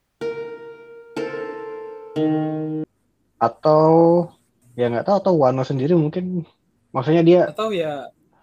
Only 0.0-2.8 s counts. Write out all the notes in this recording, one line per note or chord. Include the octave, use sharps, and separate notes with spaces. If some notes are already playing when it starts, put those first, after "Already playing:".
A#4
A4 A#4 C5
D#3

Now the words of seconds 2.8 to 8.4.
Atau ya nggak tahu atau Wano sendiri mungkin. Maksudnya dia atau ya